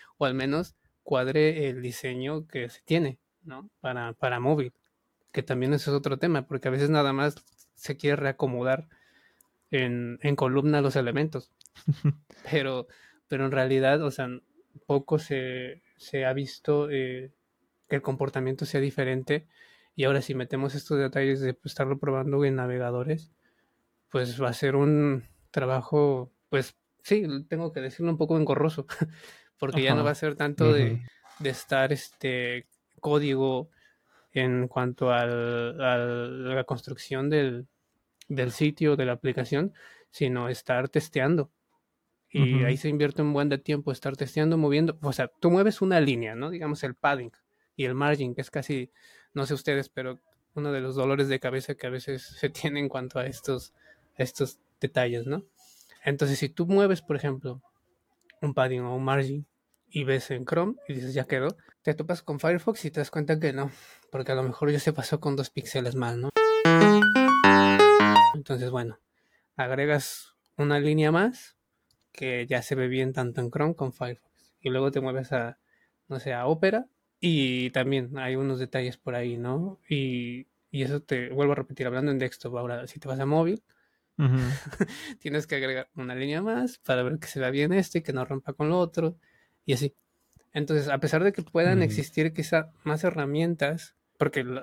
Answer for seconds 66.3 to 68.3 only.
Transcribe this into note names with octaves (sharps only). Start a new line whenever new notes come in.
A4
E3
G#3
F#6
C4
C#6
G2
G#4
G#2
A#5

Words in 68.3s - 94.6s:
Entonces, bueno, agregas una línea más que ya se ve bien tanto en Chrome como Firefox. Y luego te mueves a, no sé, a Opera y también hay unos detalles por ahí, ¿no? Y, y eso te vuelvo a repetir, hablando en desktop, ahora si te vas a móvil, Tienes que agregar una línea más para ver que se vea bien este y que no rompa con lo otro y así. Entonces, a pesar de que puedan existir quizá más herramientas, porque